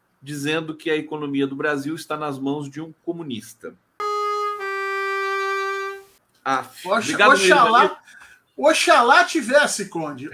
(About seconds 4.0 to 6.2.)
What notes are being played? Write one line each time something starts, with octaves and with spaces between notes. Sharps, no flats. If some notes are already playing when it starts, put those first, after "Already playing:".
Already playing: G#4
G4